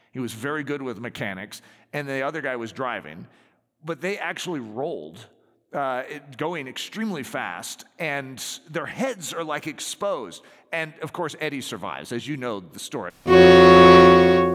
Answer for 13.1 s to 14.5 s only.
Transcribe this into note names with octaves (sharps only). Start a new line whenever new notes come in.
F2 F#4 C#5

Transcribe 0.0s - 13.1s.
He was very good with mechanics. And the other guy was driving. But they actually rolled uh, going extremely fast, and their heads are like exposed. And of course, Eddie survives, as you know the story.